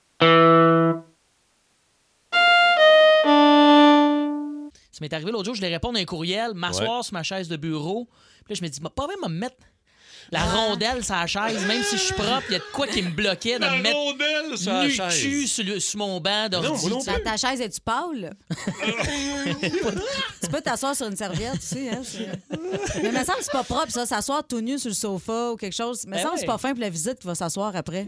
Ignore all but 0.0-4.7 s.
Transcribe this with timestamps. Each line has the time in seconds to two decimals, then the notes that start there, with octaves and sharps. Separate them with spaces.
0.22 E3
2.33 F5
2.79 D#5
3.26 D4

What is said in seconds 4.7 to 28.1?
ça m'est arrivé l'autre jour, je voulais répondre à un courriel, m'asseoir Ouais. sur ma chaise de bureau. Puis là, je me dis, pas vraiment me mettre la rondelle sur la chaise, même si je suis propre, il y a de quoi qui me bloquait de La me mettre rondelle sur la nu chaise. cul sur, le- sur mon banc Non, moi d'ordi. non. Ta, ta chaise, est tu pâle? tu peux t'asseoir sur une serviette, tu sais. Hein, c'est- mais il me semble que c'est pas propre, ça, s'asseoir tout nu sur le sofa ou quelque chose. Me Ben semble que ouais. c'est pas fin pour la visite qui va s'asseoir après.